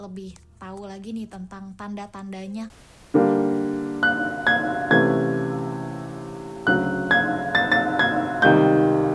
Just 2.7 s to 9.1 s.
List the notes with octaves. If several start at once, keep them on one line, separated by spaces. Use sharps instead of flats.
D3 G3 A#3
F#6
G#6
C3 E3 A3 C#4 E4 G#6
D2 C#3 F#3 F#6
G#6
A6
A6
G#6
C#2 C3 D#3 G3 G6